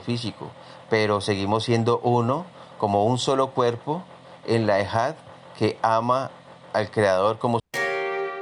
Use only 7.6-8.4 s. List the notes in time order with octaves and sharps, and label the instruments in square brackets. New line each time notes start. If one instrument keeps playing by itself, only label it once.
[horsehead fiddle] G4 [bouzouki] A#4 C#5 F5